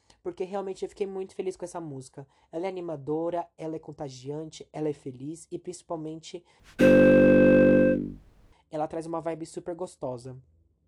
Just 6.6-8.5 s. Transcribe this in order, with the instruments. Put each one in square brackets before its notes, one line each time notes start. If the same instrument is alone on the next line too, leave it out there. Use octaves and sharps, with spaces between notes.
[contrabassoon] G1 [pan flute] C5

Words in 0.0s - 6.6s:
Porque realmente eu fiquei muito feliz com essa música. Ela é animadora, ela é contagiante, ela é feliz e principalmente